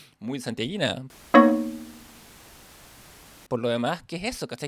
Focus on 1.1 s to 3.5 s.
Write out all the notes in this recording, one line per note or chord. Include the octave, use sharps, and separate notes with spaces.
A#3 B3 D#4 C#5 C#6 A#6